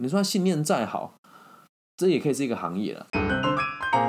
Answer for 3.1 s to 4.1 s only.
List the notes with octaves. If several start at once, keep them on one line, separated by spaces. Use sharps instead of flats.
D1 G2 A4 D#7
C3 C4 F#6 G6
D3 C5 C6 E6 F7
D6 E6 G#6 D7 D#7
C6 G6
A#2 A#3 C4 G#4 A#5 C#7